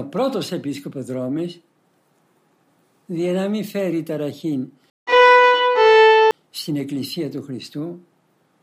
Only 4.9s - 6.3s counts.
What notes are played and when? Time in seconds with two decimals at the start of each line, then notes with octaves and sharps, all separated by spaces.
5.08 B4
5.76 A4